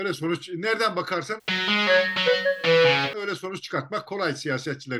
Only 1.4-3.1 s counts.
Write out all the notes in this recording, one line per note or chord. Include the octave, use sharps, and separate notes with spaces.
F#3
G#3
F#3 C#5
F#3
B4
C#5
E3 B4
C#3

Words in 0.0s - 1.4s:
öyle sonuç nereden bakarsan